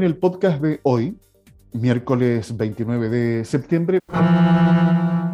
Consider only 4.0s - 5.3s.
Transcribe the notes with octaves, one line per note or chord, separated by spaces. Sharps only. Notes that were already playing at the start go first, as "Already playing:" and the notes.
E3 F3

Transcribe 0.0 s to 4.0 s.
en el podcast de hoy, miércoles 29 de septiembre,